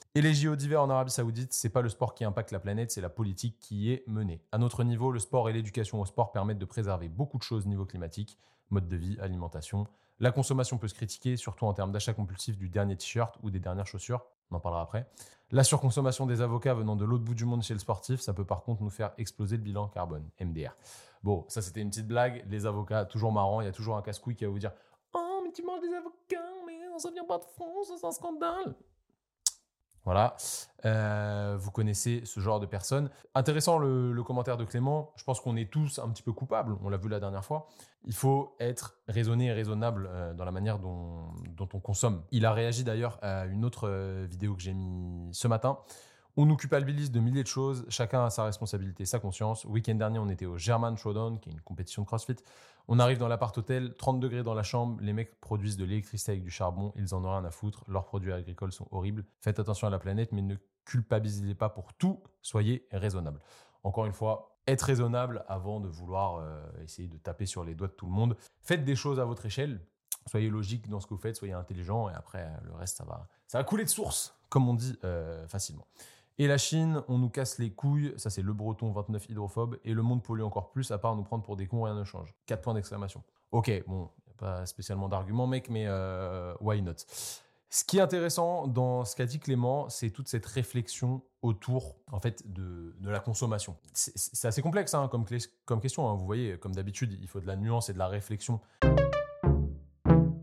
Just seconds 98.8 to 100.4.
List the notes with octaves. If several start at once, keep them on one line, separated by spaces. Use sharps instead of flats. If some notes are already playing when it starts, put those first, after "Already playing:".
C2 C3 D#3 C5
C#5
D5
D2 C#3 F3
D#2 C#3 E3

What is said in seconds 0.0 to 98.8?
Et les JO d'hiver en Arabie Saoudite, c'est pas le sport qui impacte la planète, c'est la politique qui est menée. À notre niveau, le sport et l'éducation au sport permettent de préserver beaucoup de choses niveau climatique, mode de vie, alimentation. La consommation peut se critiquer, surtout en termes d'achat compulsif du dernier t-shirt ou des dernières chaussures. On en parlera après. La surconsommation des avocats venant de l'autre bout du monde chez le sportif, ça peut par contre nous faire exploser le bilan carbone, MDR. Bon, ça c'était une petite blague. Les avocats, toujours marrant, il y a toujours un casse-couille qui va vous dire Oh, mais tu manges des avocats, mais ça vient pas de France, c'est un scandale. Voilà, euh, vous connaissez ce genre de personnes. Intéressant le, commentaire de Clément. Je pense qu'on est tous un petit peu coupables. On l'a vu la dernière fois. Il faut être raisonné et raisonnable euh, dans la manière dont, on consomme. Il a réagi d'ailleurs à une autre euh, vidéo que j'ai mis ce matin on nous culpabilise de milliers de choses, chacun a sa responsabilité, sa conscience. Week-end dernier, on était au German Showdown, qui est une compétition de CrossFit. On arrive dans l'appart hôtel, 30 degrés dans la chambre, les mecs produisent de l'électricité avec du charbon, ils en ont rien à foutre, leurs produits agricoles sont horribles. Faites attention à la planète, mais ne culpabilisez pas pour tout, soyez raisonnable. Encore une fois, être raisonnable avant de vouloir euh, essayer de taper sur les doigts de tout le monde. Faites des choses à votre échelle, soyez logique dans ce que vous faites, soyez intelligent, et après, le reste, ça va, ça va couler de source, comme on dit euh, facilement. Et la Chine, on nous casse les couilles, ça c'est le breton 29 hydrophobe, et le monde pollue encore plus, à part nous prendre pour des cons, rien ne change. 4 points d'exclamation. Ok, bon, pas spécialement d'argument, mec, mais euh, why not? Ce qui est intéressant dans ce qu'a dit Clément, c'est toute cette réflexion autour en fait de, de la consommation. C'est assez complexe hein, comme, comme question. Hein. Vous voyez, comme d'habitude, il faut de la nuance et de la réflexion